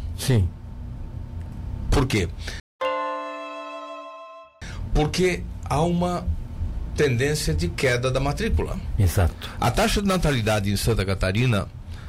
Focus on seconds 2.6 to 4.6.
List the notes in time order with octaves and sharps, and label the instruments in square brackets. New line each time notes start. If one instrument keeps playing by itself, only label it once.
[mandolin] D4 [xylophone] C5 F7 [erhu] E5 [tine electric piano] C6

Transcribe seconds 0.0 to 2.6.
Sim. Por quê?